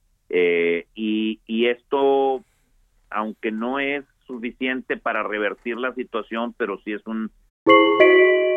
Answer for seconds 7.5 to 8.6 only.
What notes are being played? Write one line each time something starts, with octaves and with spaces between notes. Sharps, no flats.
E4 G#4 C5 C#6 C7 F#7
F#4 D#5 B6 D7 F#7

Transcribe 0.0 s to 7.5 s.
Eh, y, y esto, aunque no es suficiente para revertir la situación, pero sí es un,